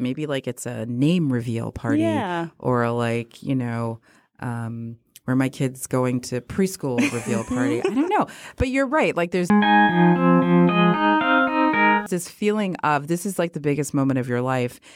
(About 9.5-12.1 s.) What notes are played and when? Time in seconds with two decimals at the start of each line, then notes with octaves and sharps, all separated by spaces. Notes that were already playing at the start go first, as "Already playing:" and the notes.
Already playing: G#3
9.62 D#4 G#5
9.89 F3
10.16 C4
10.42 F3
10.69 G#3 D#5
10.94 D#4
11.21 C4 F5
11.47 D#4
11.73 G#3 A#4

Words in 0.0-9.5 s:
Maybe like it's a name reveal party, Yeah. or like you know, um, where my kid's going to preschool reveal party. I don't know, but you're right. Like there's